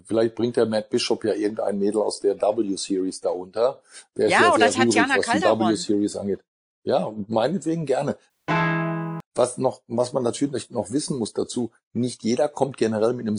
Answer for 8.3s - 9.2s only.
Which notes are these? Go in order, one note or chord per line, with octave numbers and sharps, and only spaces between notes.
E3 G#3 E4 A5